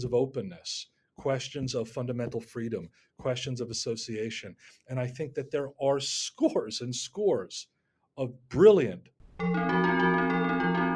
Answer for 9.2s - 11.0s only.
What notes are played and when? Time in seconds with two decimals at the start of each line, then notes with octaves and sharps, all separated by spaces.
9.39 F3 A4
9.54 C4 D#4
9.69 F3 F#4
9.84 C4 D#4 F4
9.99 F3 F#4
10.14 C4 D#4
10.30 F3 A4
10.44 C4 D#4
10.60 F3 F4
10.75 C4 D#4 F#4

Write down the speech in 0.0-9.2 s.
of openness, questions of fundamental freedom, questions of association. And I think that there are scores and scores of brilliant